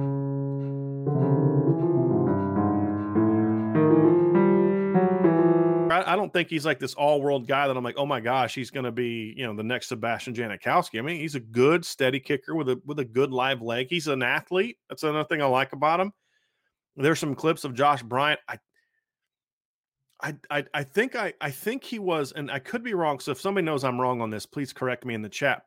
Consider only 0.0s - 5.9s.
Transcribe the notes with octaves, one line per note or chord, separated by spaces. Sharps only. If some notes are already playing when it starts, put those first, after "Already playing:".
Already playing: C#3
D3
C3
C#3
D#3
E3
F3
C3
G#2
G2
G#2
A2
D#3
E3
F3
G3
F#3
E3
F3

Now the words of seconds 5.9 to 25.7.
I, I don't think he's like this all world guy that I'm like, oh my gosh, he's going to be, you know, the next Sebastian Janikowski. I mean, he's a good, steady kicker with a with a good live leg. He's an athlete. That's another thing I like about him. There's some clips of Josh Bryan. I, I, I, I think I, I think he was, and I could be wrong. So if somebody knows I'm wrong on this, please correct me in the chat.